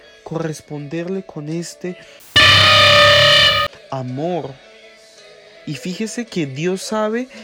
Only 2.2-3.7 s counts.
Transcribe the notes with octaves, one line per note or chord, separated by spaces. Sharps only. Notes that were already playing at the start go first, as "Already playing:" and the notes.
D5 D#5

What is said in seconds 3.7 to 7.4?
amor. Y fíjese que Dios sabe